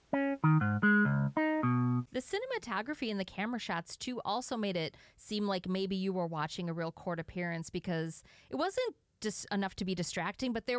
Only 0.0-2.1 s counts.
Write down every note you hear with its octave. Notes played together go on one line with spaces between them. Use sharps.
C#4
D#3
G#2
G#3
C#2
D#4
B2